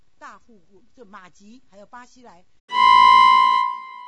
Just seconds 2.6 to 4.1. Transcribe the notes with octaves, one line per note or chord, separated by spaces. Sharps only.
B5 C6